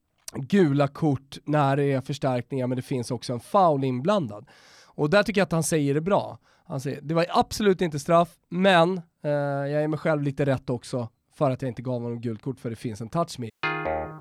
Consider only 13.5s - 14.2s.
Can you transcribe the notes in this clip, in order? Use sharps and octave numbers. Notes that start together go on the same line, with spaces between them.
D#3 F4 G#4
D#2